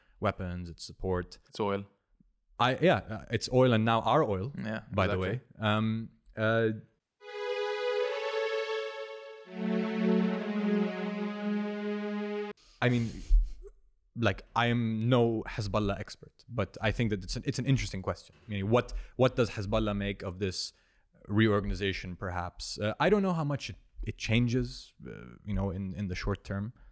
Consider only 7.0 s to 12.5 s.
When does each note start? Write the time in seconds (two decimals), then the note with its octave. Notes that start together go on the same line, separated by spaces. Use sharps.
7.19 G#4 B4
7.56 G#4 B4
7.94 A4 C#5
9.44 F#3 A3
10.19 G#3
10.57 F#3
10.94 G#3
11.31 G#3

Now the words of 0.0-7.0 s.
weapons, its support? It's oil. I yeah, uh, it's oil and now our oil. Yeah, By the way, um, uh,